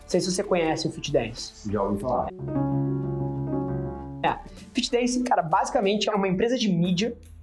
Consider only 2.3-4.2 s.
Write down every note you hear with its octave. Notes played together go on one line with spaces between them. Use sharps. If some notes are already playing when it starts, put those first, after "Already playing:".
Already playing: F#3
C#2
D#4
C#3 C#4
C#2
F#3
C#2
C#3
C#2
D#4
F#3 C#4
C#2
C#3